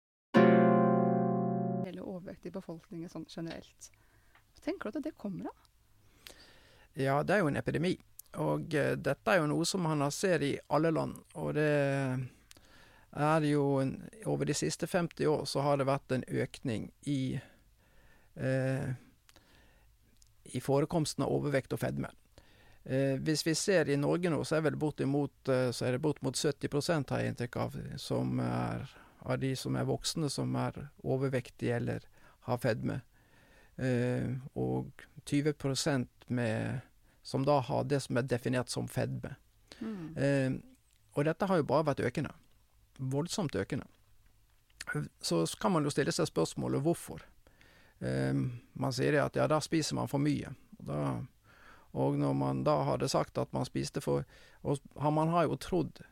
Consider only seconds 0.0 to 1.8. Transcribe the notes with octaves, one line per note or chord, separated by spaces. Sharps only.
C3 F#3 A3 C4 F4 F#4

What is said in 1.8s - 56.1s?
gjelder overvekt i befolkningen sånn generelt. Hva tenker du at det kommer av? Ja, det er jo en epidemi. Og eh, dette er jo noe som har ser i alle land. Og det er jo en, Over de siste 50 år så har det vært en økning i eh, i forekomsten av overvekt og fedme. Eh, hvis vi ser i Norge nå, så er vel bortimot, eh, så er det bortimot 70 har jeg inntrykk av, som er av de som er voksne, som er overvektige eller har fedme. Eh, og 20% med, som da har det som er definert som fedme. Eh, og dette har jo bare vært økende. Voldsomt økende. Så kan man jo stille seg spørsmålet hvorfor. Eh, man sier det at ja, da spiser man for mye. Og, da, og når man da hadde sagt at man spiste for Og man har jo trodd